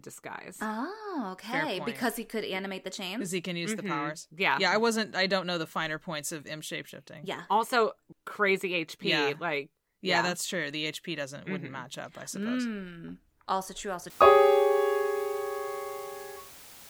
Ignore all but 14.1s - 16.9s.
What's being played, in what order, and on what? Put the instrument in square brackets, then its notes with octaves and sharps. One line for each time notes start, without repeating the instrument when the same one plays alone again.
[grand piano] G4 G#4 C#5 D#6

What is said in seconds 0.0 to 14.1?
disguise. Oh, Fair okay. point. Because he could animate the chains. Because he can use the powers. Yeah. Yeah, I wasn't I don't know the finer points of imp shapeshifting. Yeah. also, crazy HP. Yeah. Like, Yeah, Yeah. that's true. The HP doesn't wouldn't match up, I suppose. Mm. Also true. Also